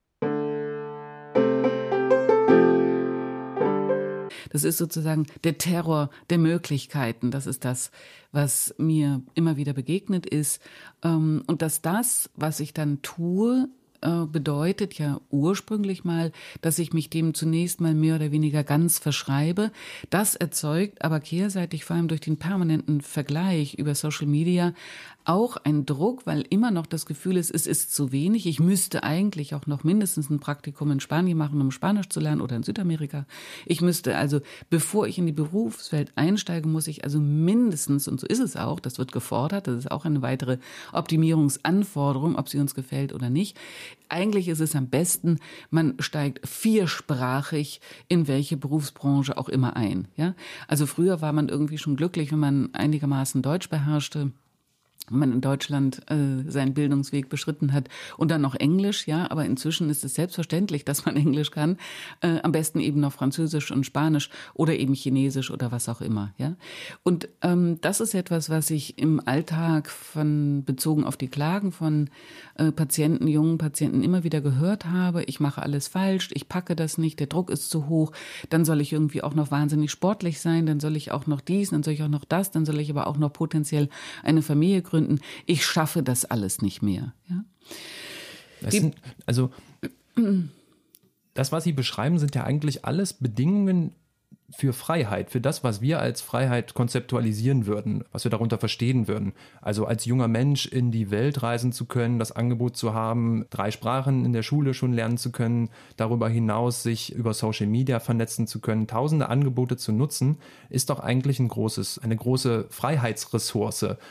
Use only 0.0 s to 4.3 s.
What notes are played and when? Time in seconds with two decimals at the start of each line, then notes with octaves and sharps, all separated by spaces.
0.22 D3 A3
1.35 C3 A3 C4
1.64 C4
1.91 G4
2.10 C5
2.29 A4
2.48 C3 F3 A3 G4
3.56 G4
3.60 D3 G3 A4
3.89 C5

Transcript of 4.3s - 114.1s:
das ist sozusagen der Terror der Möglichkeiten. Das ist das, was mir immer wieder begegnet ist ähm, und dass das, was ich dann tue, äh, bedeutet ja ursprünglich mal, dass ich mich dem zunächst mal mehr oder weniger ganz verschreibe. Das erzeugt aber kehrseitig vor allem durch den permanenten Vergleich über Social Media auch ein Druck, weil immer noch das Gefühl ist, es ist zu wenig. Ich müsste eigentlich auch noch mindestens ein Praktikum in Spanien machen, um Spanisch zu lernen oder in Südamerika. Ich müsste also, bevor ich in die Berufswelt einsteige, muss ich also mindestens, und so ist es auch, das wird gefordert, das ist auch eine weitere Optimierungsanforderung, ob sie uns gefällt oder nicht. Eigentlich ist es am besten, man steigt viersprachig in welche Berufsbranche auch immer ein. Ja, also früher war man irgendwie schon glücklich, wenn man einigermaßen Deutsch beherrschte wenn man in Deutschland äh, seinen Bildungsweg beschritten hat und dann noch Englisch, ja, aber inzwischen ist es selbstverständlich, dass man Englisch kann, äh, am besten eben noch Französisch und Spanisch oder eben Chinesisch oder was auch immer, ja. Und ähm, das ist etwas, was ich im Alltag von bezogen auf die Klagen von äh, Patienten, jungen Patienten immer wieder gehört habe. Ich mache alles falsch, ich packe das nicht, der Druck ist zu hoch, dann soll ich irgendwie auch noch wahnsinnig sportlich sein, dann soll ich auch noch dies, dann soll ich auch noch das, dann soll ich aber auch noch potenziell eine Familie gründen Gründen, ich schaffe das alles nicht mehr. Ja? Sind, also das, was Sie beschreiben, sind ja eigentlich alles Bedingungen für Freiheit, für das, was wir als Freiheit konzeptualisieren würden, was wir darunter verstehen würden. Also als junger Mensch in die Welt reisen zu können, das Angebot zu haben, drei Sprachen in der Schule schon lernen zu können, darüber hinaus sich über Social Media vernetzen zu können, tausende Angebote zu nutzen, ist doch eigentlich ein großes, eine große Freiheitsressource.